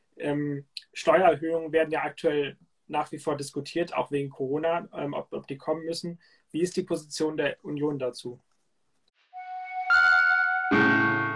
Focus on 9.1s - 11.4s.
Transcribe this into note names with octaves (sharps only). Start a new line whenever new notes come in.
F#5
F6 F#6
A2 C#3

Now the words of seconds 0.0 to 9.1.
ähm, Steuererhöhungen werden ja aktuell nach wie vor diskutiert, auch wegen Corona, ähm, ob, ob die kommen müssen. Wie ist die Position der Union dazu?